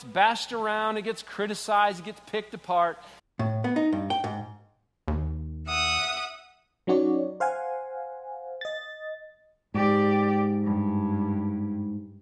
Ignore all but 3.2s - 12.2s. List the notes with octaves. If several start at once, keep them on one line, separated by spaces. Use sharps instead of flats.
A2
B3
D#4
G2
G5
G#2
D#2
E5 F#5 D#6
F#3 C#4 D#4 F#4 C#5 D5
C5 F5 F#5 G#5
D#5 A6
G#2 G4 D5
G2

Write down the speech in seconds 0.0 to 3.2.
bashed around, it gets criticized, it gets picked apart.